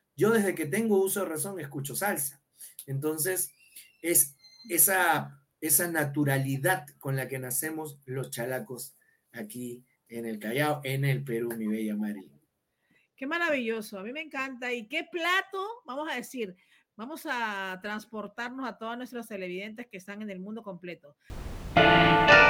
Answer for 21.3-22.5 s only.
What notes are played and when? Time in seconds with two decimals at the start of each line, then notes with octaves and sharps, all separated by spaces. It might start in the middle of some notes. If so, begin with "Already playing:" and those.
21.77 E3 D4 F4 A4 E5 F5
22.28 A#4 B4 D5 G5 A5